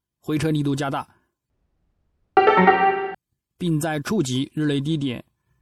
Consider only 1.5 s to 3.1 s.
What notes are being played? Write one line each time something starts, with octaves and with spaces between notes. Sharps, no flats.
G4
A4
F#3
G4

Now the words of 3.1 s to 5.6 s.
并在触及日内低点